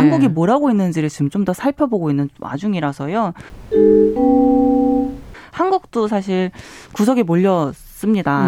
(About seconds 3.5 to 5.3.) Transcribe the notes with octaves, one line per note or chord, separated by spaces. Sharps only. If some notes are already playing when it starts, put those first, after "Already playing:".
G#3 D#4 G4 A4
B3 C#4 B4 G5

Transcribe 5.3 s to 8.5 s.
한국도 사실 구석에 몰려 없습니다.